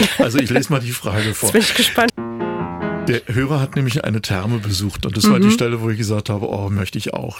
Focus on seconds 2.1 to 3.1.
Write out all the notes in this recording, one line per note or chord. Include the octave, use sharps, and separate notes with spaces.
A#2
F3 G#3
F2
E3 G#3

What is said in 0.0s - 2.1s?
Also ich lese mal die Frage vor. Jetzt bin ich gespannt.